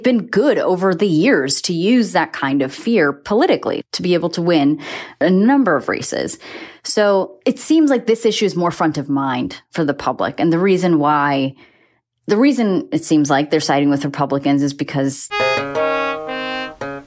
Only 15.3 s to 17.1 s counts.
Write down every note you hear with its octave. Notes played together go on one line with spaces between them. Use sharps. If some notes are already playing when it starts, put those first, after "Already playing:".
Already playing: G#4
C3
C#3
D#3 C#4
C4
C#3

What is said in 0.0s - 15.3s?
been good over the years to use that kind of fear politically to be able to win a number of races. So it seems like this issue is more front of mind for the public. And the reason why the reason it seems like they're siding with Republicans is because